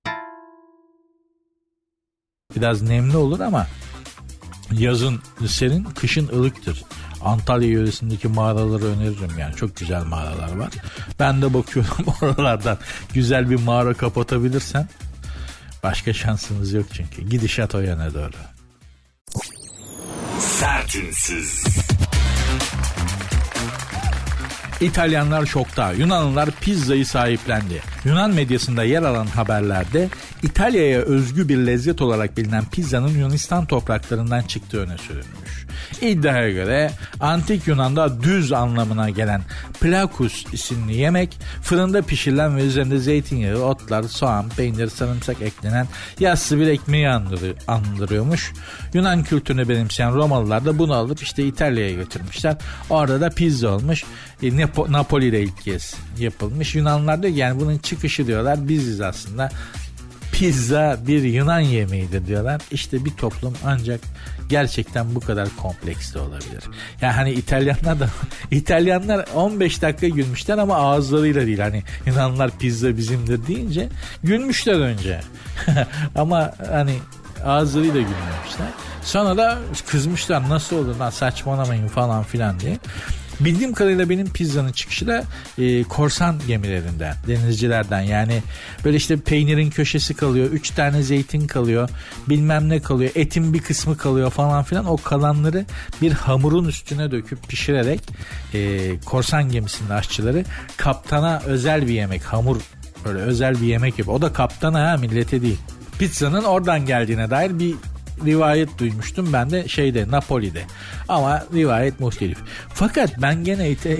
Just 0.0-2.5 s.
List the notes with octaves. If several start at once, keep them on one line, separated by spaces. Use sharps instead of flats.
E4 F4 A5 A#5